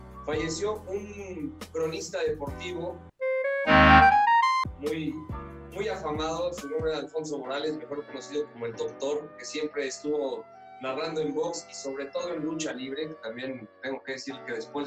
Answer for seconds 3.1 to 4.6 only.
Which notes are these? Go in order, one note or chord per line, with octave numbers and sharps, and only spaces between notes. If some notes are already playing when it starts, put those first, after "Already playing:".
C5
C#5
D#2 D#3 G#3 C4 D#4 D#5
G5
G5
G#5
A#5
C6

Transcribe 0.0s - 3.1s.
Falleció un cronista deportivo